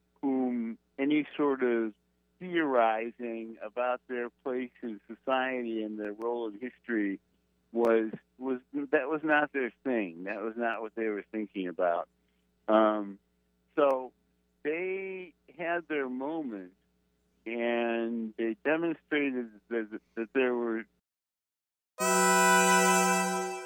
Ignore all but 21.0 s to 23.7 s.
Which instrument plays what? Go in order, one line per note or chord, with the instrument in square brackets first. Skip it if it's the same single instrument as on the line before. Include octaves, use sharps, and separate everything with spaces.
[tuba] F#3 [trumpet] B4 [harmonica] E5 G5